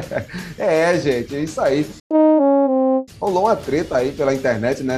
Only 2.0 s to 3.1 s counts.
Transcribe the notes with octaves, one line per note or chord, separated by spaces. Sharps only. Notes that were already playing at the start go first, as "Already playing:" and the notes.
D#4
C#4
C4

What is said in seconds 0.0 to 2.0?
é, gente, é isso aí.